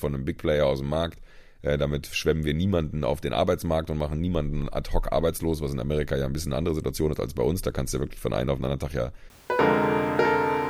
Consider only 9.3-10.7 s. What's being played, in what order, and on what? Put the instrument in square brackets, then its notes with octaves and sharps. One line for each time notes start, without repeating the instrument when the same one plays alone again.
[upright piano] B4
F1 F2 D3 F3 G#3 A#4
A#4
A4